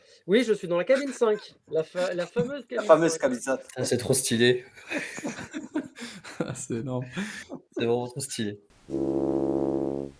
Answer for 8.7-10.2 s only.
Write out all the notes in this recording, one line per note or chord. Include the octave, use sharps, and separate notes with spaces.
C#2 E4